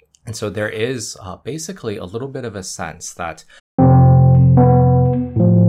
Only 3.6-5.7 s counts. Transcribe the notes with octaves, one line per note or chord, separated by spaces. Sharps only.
F2 C3 F3 C4
B3
A2 F3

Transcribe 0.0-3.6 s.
And so there is uh, basically a little bit of a sense that,